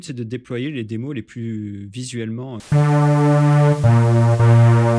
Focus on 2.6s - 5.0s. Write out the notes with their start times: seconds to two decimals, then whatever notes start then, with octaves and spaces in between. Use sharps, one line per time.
2.72 D3
3.84 A#2
4.39 A#2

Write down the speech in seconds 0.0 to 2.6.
c'est de déployer les démos les plus visuellement